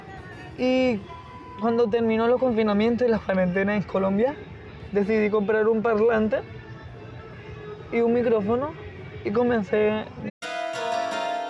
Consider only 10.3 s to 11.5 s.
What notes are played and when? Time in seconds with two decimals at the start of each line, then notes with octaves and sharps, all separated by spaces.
10.42 B3 E4 B4 D#5 F5
10.73 A#3 B3 E4 F4 B4 C#5
10.92 C#4 G4 A4
11.11 D#4 F4 A4 D#5 F5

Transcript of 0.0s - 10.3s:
Y cuando terminó los confinamientos y las cuarentenas en Colombia, decidí comprar un parlante y un micrófono y comencé